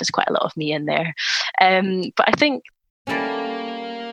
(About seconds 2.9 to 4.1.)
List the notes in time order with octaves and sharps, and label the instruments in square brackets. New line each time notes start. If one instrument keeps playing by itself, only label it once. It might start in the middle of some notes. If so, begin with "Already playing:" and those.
[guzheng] G3 C#4 E4 A4 D5 [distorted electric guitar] A#3